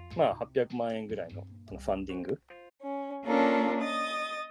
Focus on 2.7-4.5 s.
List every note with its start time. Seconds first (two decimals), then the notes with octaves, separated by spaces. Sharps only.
2.81 C#4
3.24 A#3 C#4 D4 F4 A4 A#4
3.80 D#5 D#6 A6